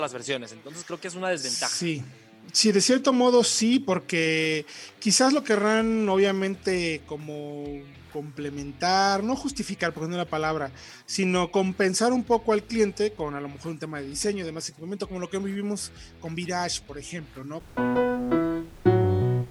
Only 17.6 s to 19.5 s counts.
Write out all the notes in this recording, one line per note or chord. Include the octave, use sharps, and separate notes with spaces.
B2 B3 B4
B3 B4
E3 E4
A2 F#3 F#4
G2
B2